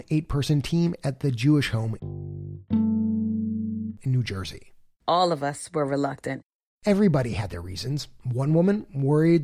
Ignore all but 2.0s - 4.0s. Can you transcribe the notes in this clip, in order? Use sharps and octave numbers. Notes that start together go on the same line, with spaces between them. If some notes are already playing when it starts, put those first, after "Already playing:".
G1
G2 A3